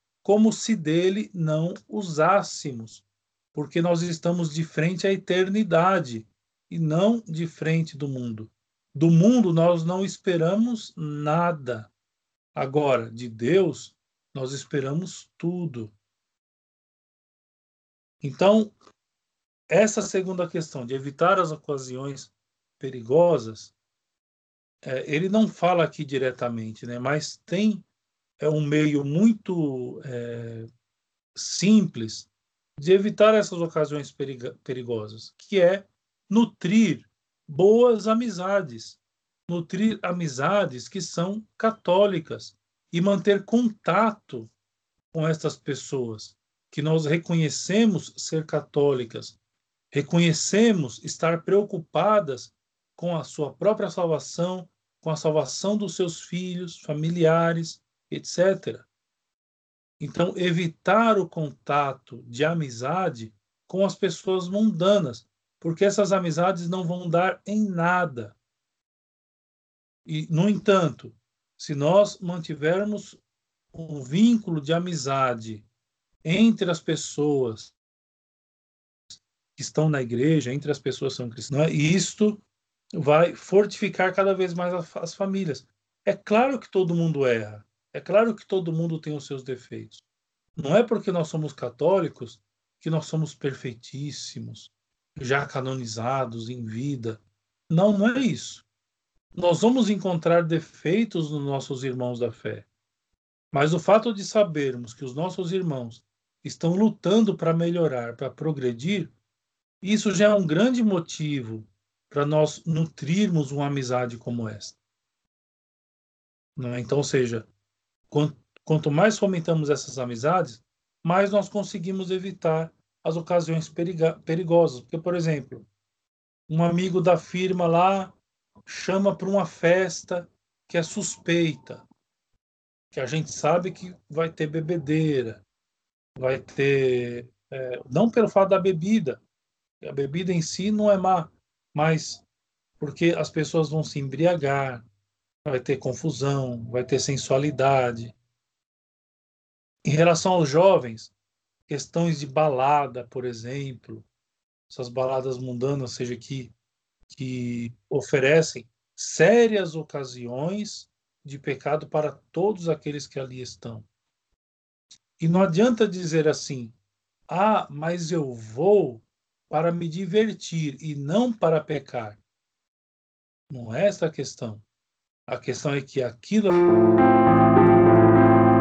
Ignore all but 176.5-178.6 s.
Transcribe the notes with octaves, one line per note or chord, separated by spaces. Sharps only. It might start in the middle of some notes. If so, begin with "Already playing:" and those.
Already playing: F3
A2
C4
A1
F3
A2
C4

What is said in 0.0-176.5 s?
como se dele não usássemos porque nós estamos de frente à eternidade e não de frente do mundo. Do mundo nós não esperamos nada. Agora, de Deus, nós esperamos tudo. Então, essa segunda questão de evitar as ocasiões perigosas, é, ele não fala aqui diretamente, né? mas tem é um meio muito é, simples de evitar essas ocasiões perigosas, que é nutrir boas amizades, nutrir amizades que são católicas e manter contato com estas pessoas que nós reconhecemos ser católicas, reconhecemos estar preocupadas com a sua própria salvação, com a salvação dos seus filhos, familiares, etc. Então, evitar o contato de amizade com as pessoas mundanas, porque essas amizades não vão dar em nada. E, no entanto, se nós mantivermos um vínculo de amizade entre as pessoas que estão na igreja, entre as pessoas que são cristãs, isto vai fortificar cada vez mais as famílias. É claro que todo mundo erra. É claro que todo mundo tem os seus defeitos. Não é porque nós somos católicos que nós somos perfeitíssimos, já canonizados em vida. Não, não é isso. Nós vamos encontrar defeitos nos nossos irmãos da fé. Mas o fato de sabermos que os nossos irmãos estão lutando para melhorar, para progredir, isso já é um grande motivo para nós nutrirmos uma amizade como esta. É? Então, ou seja, quanto mais fomentamos essas amizades, mais nós conseguimos evitar as ocasiões perigosas. Porque, por exemplo, um amigo da firma lá chama para uma festa que é suspeita, que a gente sabe que vai ter bebedeira, vai ter. É, não pelo fato da bebida, a bebida em si não é má, mas porque as pessoas vão se embriagar, vai ter confusão, vai ter sensualidade. Em relação aos jovens, questões de balada, por exemplo, essas baladas mundanas, seja, que, que oferecem sérias ocasiões de pecado para todos aqueles que ali estão. E não adianta dizer assim, ah, mas eu vou para me divertir e não para pecar. Não é essa a questão. A questão é que aquilo